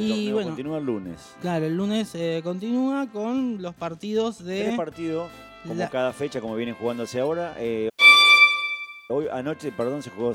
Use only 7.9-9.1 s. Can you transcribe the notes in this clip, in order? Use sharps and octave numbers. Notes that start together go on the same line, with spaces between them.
D6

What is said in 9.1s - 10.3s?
hoy anoche, perdón, se jugó